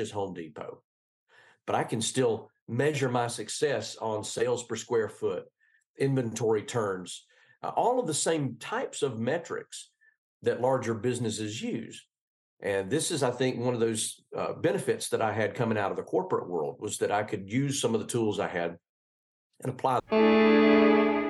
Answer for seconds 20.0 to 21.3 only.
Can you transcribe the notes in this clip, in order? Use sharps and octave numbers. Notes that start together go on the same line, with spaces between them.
A3 D4 E4 G#4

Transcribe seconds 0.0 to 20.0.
as Home Depot, but I can still measure my success on sales per square foot, inventory turns, uh, all of the same types of metrics that larger businesses use. And this is, I think, one of those uh, benefits that I had coming out of the corporate world was that I could use some of the tools I had and apply